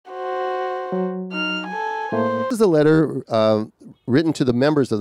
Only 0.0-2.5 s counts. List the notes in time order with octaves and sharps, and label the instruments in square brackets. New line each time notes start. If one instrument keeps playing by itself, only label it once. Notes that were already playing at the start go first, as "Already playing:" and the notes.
[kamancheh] F#4 C5
[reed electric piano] F#3
[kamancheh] D#4 F6
A4 G#5
[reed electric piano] A2 A3 A#3 [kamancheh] C5